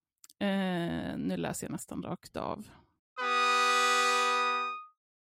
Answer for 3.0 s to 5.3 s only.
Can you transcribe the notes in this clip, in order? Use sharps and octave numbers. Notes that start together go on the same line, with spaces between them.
B3 G4 B4 D#6